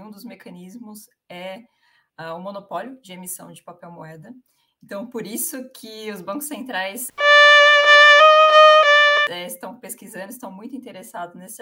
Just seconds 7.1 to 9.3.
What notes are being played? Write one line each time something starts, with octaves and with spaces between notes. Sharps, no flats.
D5
D5
D#5
D#5
D5